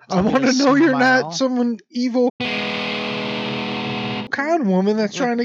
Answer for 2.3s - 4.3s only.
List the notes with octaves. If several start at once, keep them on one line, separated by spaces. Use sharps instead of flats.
G#3 B3